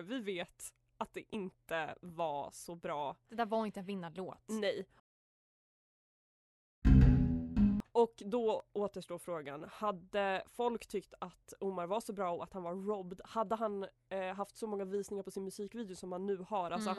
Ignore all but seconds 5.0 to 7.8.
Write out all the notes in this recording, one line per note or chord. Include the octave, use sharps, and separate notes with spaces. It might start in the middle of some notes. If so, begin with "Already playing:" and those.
C2 F2
E2
G#3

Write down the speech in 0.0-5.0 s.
Vi vet att det inte var så bra. Det där var inte en vinnarlåt. Nej.